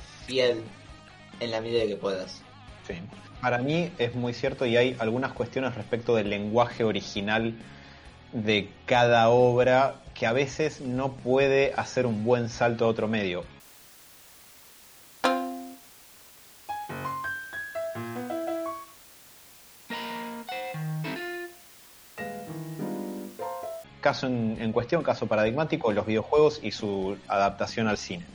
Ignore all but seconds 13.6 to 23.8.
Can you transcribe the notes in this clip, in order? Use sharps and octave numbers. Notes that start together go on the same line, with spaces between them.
C4 F4
G#5
F#1
C6
G6
G#6
E5
A#2
B3
E4
E4
C#6
A#3 A#4 D#5 A#5 B5
C5 F#5
D#3
G3 C4 C#4 D#4 E4 A4
F4
D#1 G#3 B4 F5 A#6 E7
D#3 E3
G3 G#3 B3 D4 D#4 F4
C5 F5 A5 A#5 C6
E5